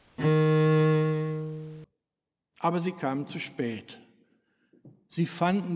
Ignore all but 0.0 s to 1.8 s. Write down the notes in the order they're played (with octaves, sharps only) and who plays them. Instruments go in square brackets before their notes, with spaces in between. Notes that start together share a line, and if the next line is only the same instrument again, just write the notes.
[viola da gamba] D#3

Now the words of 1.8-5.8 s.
Aber sie kamen zu spät. Sie fanden